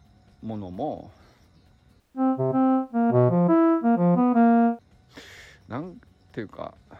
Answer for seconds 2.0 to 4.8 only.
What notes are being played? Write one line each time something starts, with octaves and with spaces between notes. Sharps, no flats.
C4
C3
C4
A#3
B2
F3
E4
A#3
F3
B3
A#3